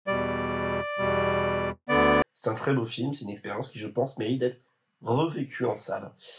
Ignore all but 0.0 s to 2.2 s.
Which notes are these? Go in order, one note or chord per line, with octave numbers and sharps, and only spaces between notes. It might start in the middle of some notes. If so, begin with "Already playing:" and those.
E2 B2 G3 D5
E2 B2 G3
D2 D3 B3 D5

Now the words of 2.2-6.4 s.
C'est un très beau film, c'est une expérience qui, je pense, mérite d'être revécue en salle.